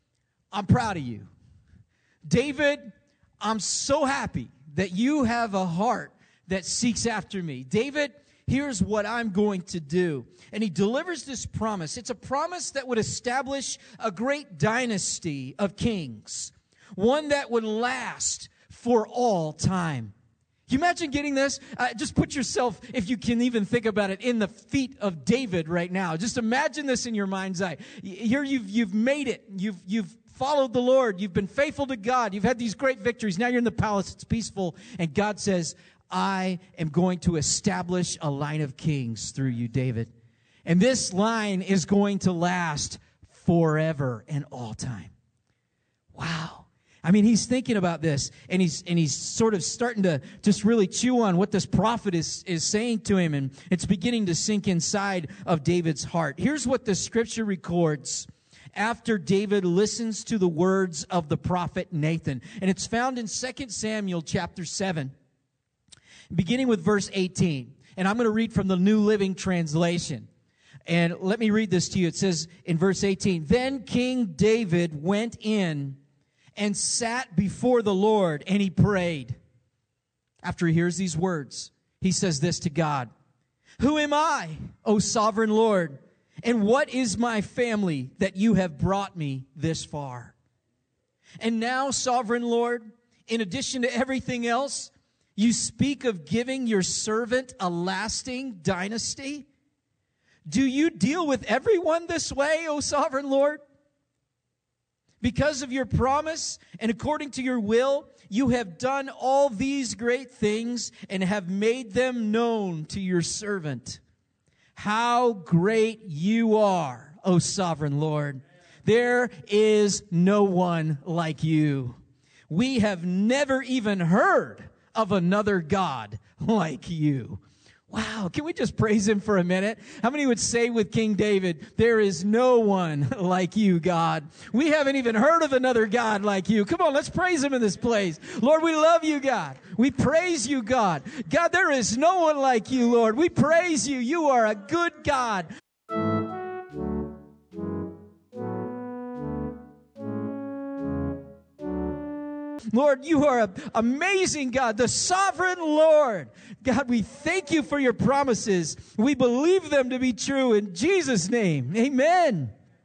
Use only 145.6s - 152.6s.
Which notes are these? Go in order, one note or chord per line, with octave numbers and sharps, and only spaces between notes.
G#2 E3 A3 E5
F#4
D2 D3 F#3 A3
F#2 E3 G#3
A2 F#3 A3 B3
D2 D3 A3
A2 G#3 C#4
E2 C#3 G#3
D2 D3 F#3 D4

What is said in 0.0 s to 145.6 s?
I'm proud of you. David, I'm so happy that you have a heart that seeks after me. David, here's what I'm going to do. And he delivers this promise. It's a promise that would establish a great dynasty of kings, one that would last for all time. You imagine getting this? Uh, just put yourself, if you can even think about it, in the feet of David right now. Just imagine this in your mind's eye. Here you've, you've made it. You've, you've followed the Lord. You've been faithful to God. You've had these great victories. Now you're in the palace. It's peaceful. And God says, I am going to establish a line of kings through you, David. And this line is going to last forever and all time. Wow. I mean, he's thinking about this and he's, and he's sort of starting to just really chew on what this prophet is, is saying to him. And it's beginning to sink inside of David's heart. Here's what the scripture records after David listens to the words of the prophet Nathan. And it's found in 2 Samuel chapter 7, beginning with verse 18. And I'm going to read from the New Living Translation. And let me read this to you. It says in verse 18, Then King David went in and sat before the Lord and he prayed. After he hears these words, he says this to God. Who am I, O sovereign Lord? And what is my family that you have brought me this far? And now, sovereign Lord, in addition to everything else, you speak of giving your servant a lasting dynasty. Do you deal with everyone this way, O sovereign Lord? Because of your promise and according to your will, you have done all these great things and have made them known to your servant. How great you are, O sovereign Lord. There is no one like you. We have never even heard of another God like you. Wow, can we just praise him for a minute? How many would say with King David, there is no one like you, God? We haven't even heard of another God like you. Come on, let's praise him in this place. Lord, we love you, God. We praise you, God. God, there is no one like you, Lord. We praise you. You are a good God.